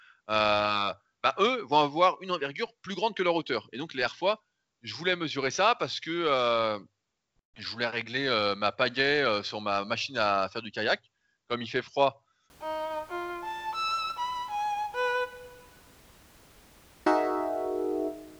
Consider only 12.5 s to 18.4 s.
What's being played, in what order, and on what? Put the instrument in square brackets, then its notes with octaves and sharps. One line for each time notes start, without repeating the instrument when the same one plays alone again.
[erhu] D#4
F4
A5
E6
B5
G#5
B4
[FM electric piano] D#4 F#4 G#4 A#4 E5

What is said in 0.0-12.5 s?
Euh, bah, eux vont avoir une envergure plus grande que leur hauteur. Et donc, les fois, je voulais mesurer ça parce que euh, je voulais régler euh, ma pagaie euh, sur ma machine à faire du kayak. Comme il fait froid,